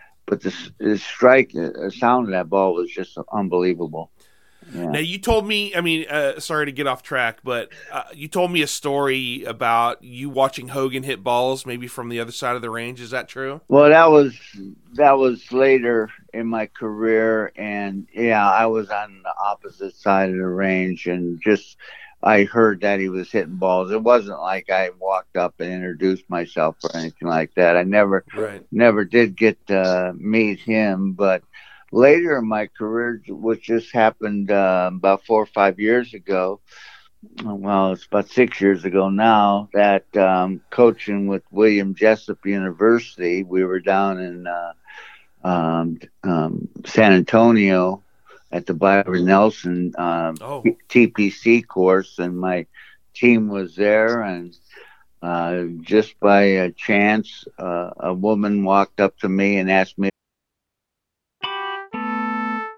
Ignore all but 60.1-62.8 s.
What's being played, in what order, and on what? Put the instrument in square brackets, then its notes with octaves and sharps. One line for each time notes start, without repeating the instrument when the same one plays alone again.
[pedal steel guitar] F#4 B5 D6 [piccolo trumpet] G4
[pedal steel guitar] A3 B3 [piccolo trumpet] A4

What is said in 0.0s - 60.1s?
but the, the strike, the sound of that ball was just unbelievable. Yeah. Now you told me. I mean, uh, sorry to get off track, but uh, you told me a story about you watching Hogan hit balls, maybe from the other side of the range. Is that true? Well, that was that was later in my career, and yeah, I was on the opposite side of the range, and just I heard that he was hitting balls. It wasn't like I walked up and introduced myself or anything like that. I never Right. never did get to meet him, but later in my career, which just happened uh, about four or five years ago, well, it's about six years ago now, that um, coaching with William Jessup University, we were down in uh, um, um, San Antonio at the Byron Nelson um, Oh. TPC course, and my team was there, and uh, just by a chance, uh, a woman walked up to me and asked me